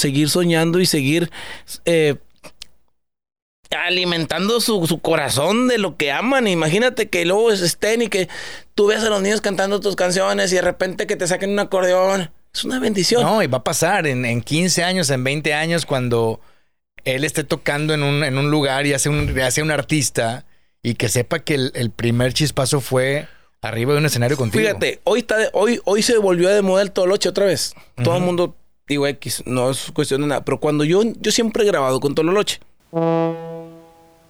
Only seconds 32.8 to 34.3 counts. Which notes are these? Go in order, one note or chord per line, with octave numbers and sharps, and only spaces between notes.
E3